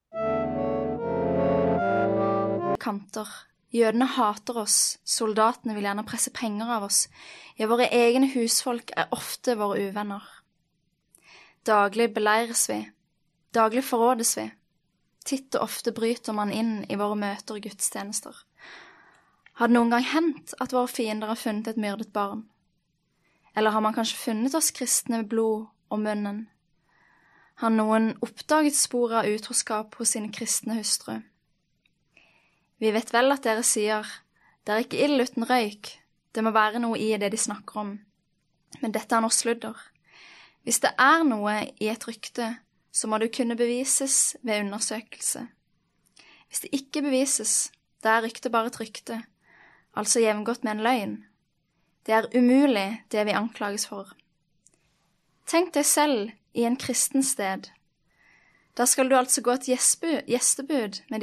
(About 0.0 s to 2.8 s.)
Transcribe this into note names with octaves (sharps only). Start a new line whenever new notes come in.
E2 D3 A3 E5
C#5
F2 C#3 F3 A3 A#4
C#5
A2 G3 F5
G4
C#3 G3 F4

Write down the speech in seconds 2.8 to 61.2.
kanter. Jødene hater oss, soldatene vil gjerne presse penger av oss, ja, våre egne husfolk er ofte våre uvenner. Daglig beleires vi, daglig forrådes vi, titt og ofte bryter man inn i våre møter og gudstjenester. Har det noen gang hendt at våre fiender har funnet et myrdet barn? Eller har man kanskje funnet oss kristne med blod og munnen? Har noen oppdaget spor av utroskap hos sine kristne hustru? Vi vet vel at dere sier det er ikke ild uten røyk, det må være noe i det de snakker om, men dette er noe sludder. Hvis det er noe i et rykte, så må det kunne bevises ved undersøkelse. Hvis det ikke bevises, da er ryktet bare et rykte, altså jevngodt med en løgn. Det er umulig, det vi anklages for. Tenk deg selv i en kristen sted. Da skal du altså gå et gjestebud med